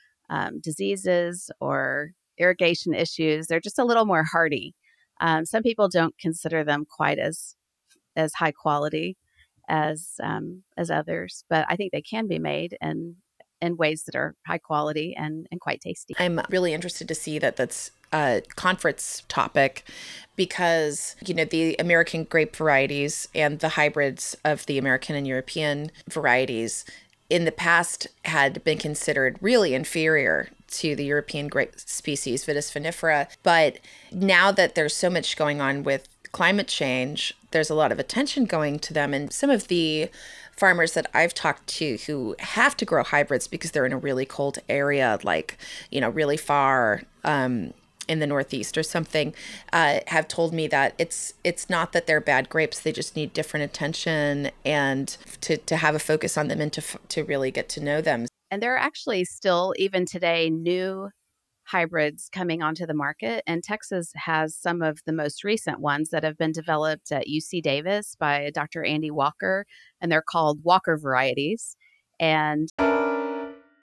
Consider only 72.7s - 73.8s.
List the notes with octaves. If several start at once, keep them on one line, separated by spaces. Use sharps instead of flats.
C#4 D4 A#4 B4 E5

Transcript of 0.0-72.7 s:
um, diseases or irrigation issues. They're just a little more hardy. Um, some people don't consider them quite as as high quality as um, as others, but I think they can be made in in ways that are high quality and and quite tasty. I'm really interested to see that that's a conference topic because you know the American grape varieties and the hybrids of the American and European varieties in the past had been considered really inferior to the European grape species Vitis vinifera. But now that there's so much going on with climate change, there's a lot of attention going to them. And some of the farmers that I've talked to who have to grow hybrids because they're in a really cold area, like, you know, really far um, in the Northeast or something, uh, have told me that it's it's not that they're bad grapes; they just need different attention and to to have a focus on them and to to really get to know them. And there are actually still, even today, new hybrids coming onto the market. And Texas has some of the most recent ones that have been developed at UC Davis by Dr. Andy Walker, and they're called Walker varieties. And